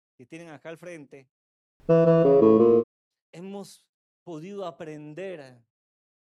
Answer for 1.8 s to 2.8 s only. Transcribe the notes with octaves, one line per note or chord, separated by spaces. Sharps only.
E3
E3
C#3
A2
A#2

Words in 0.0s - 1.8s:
que tienen acá al frente,